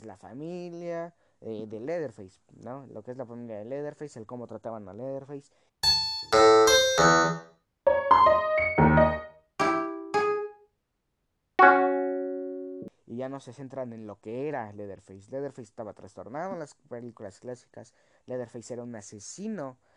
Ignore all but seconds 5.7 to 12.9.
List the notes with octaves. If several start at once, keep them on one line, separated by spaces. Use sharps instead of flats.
A5
A2
C5
E2
C#5
C6
D#5
C#7
D#2
D#5
E4 G4
G#4
C#4 F#4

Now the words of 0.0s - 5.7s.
la familia eh, de Leatherface, ¿no? Lo que es la familia de Leatherface, el cómo trataban a Leatherface